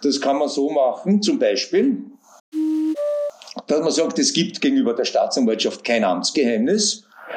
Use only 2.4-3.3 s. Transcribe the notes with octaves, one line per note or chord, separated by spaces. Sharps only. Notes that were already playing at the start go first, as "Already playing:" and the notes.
D#4
D5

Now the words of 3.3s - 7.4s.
dass man sagt, es gibt gegenüber der Staatsanwaltschaft kein Amtsgeheimnis.